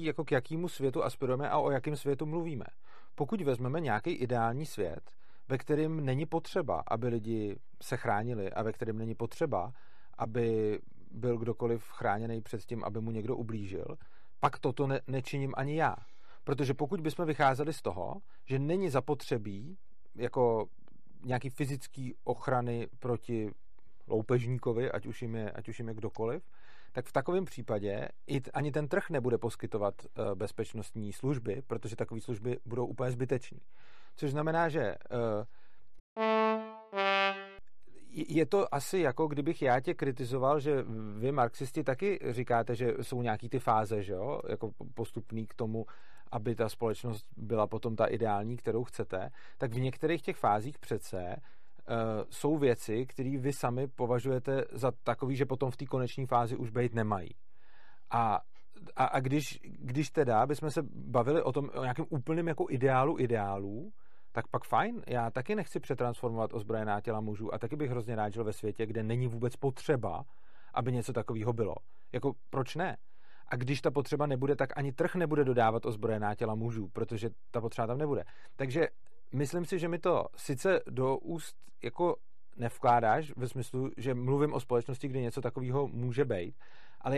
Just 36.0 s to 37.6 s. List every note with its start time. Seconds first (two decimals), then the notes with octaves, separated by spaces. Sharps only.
36.17 A3
36.94 G3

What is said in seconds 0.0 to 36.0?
jako k jakému světu aspirujeme a o jakém světu mluvíme. Pokud vezmeme nějaký ideální svět, ve kterém není potřeba, aby lidi se chránili a ve kterém není potřeba, aby byl kdokoliv chráněný před tím, aby mu někdo ublížil, pak toto ne- nečiním ani já. Protože pokud bychom vycházeli z toho, že není zapotřebí jako nějaký fyzický ochrany proti loupežníkovi, ať už jim je, ať už jim je kdokoliv, tak v takovém případě i t, ani ten trh nebude poskytovat uh, bezpečnostní služby, protože takové služby budou úplně zbytečné. Což znamená, že uh,